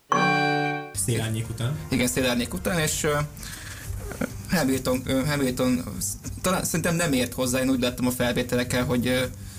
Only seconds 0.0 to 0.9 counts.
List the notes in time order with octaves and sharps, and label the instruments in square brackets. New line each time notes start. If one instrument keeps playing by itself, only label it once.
[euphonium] D3 [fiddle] F#4 G5 [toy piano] C#6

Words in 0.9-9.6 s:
Szélárnyék után. Igen, szélárnyék után, és ö, Hamilton, ö, Hamilton talán szerintem nem ért hozzá, én úgy láttam a felvételekkel, hogy ö,